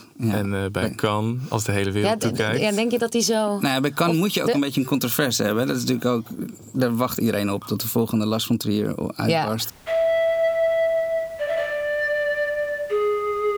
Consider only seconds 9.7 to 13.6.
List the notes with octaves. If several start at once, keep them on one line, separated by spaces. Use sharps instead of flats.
E5
D5
E5
D5
G#4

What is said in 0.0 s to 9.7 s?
Ja. En eh, bij Cannes, als de hele Ja, wereld d- toekijkt. ja, denk je dat hij zo... Nou ja, bij Of moet je ook de- een beetje een controverse hebben. Dat is natuurlijk ook, daar wacht iedereen op tot de volgende Lars van Trier uitbarst.